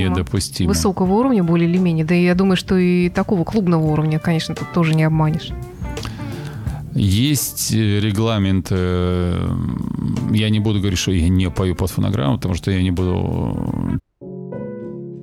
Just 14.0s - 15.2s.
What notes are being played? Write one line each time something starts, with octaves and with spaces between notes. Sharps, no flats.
C#3 F#3
A#2 G#3 B4
C#3 F3 G#3